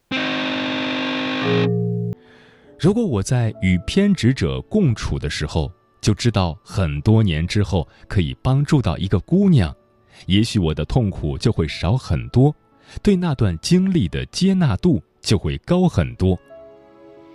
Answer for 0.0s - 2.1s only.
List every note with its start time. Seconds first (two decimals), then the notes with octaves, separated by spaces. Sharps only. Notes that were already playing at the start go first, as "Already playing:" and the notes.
0.12 C4 D#4
1.42 A#2 F3 G#4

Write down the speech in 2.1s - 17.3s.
如果我在与偏执者共处的时候，就知道很多年之后可以帮助到一个姑娘，也许我的痛苦就会少很多，对那段经历的接纳度就会高很多。